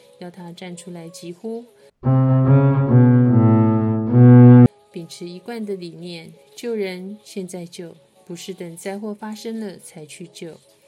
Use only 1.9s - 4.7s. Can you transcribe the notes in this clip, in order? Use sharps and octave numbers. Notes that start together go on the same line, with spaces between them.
C3
C#3
B2
A2
B2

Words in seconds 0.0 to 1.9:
要他站出来疾呼，